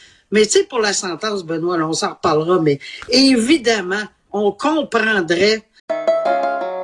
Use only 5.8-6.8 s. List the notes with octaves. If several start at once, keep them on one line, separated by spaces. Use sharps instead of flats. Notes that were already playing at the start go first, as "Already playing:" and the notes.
D#3 E5
E5
G#3 C#4 F4 F5
F5
F#3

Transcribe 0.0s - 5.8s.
Mais tu sais, pour la sentence, Benoît, là, on s'en reparlera, mais évidemment, on comprendrait,